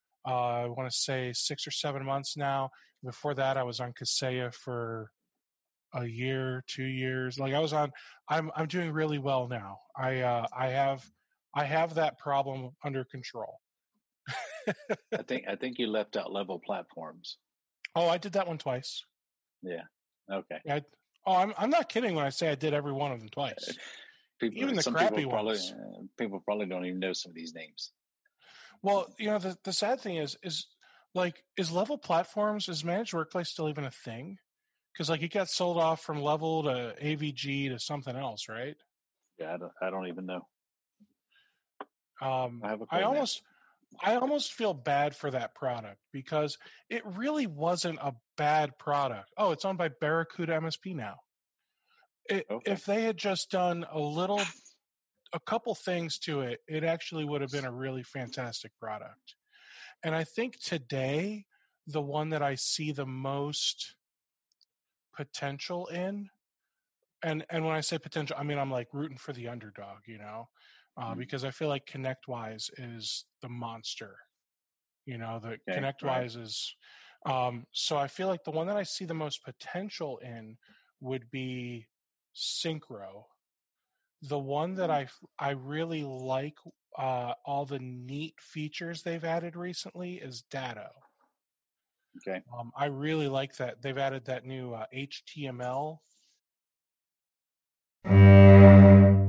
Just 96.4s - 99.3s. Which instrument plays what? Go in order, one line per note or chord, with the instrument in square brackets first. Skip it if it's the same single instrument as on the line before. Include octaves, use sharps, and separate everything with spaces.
[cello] G2 [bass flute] G3